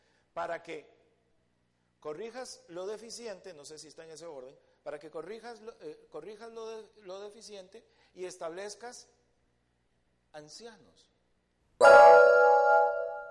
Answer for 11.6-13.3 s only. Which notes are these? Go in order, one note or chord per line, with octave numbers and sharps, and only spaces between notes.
B4 C#5 D5 E5 G#5 F6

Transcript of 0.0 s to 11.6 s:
Para que corrijas lo deficiente, no sé si está en ese orden, para que corrijas, eh, corrijas lo, lo deficiente y establezcas ancianos.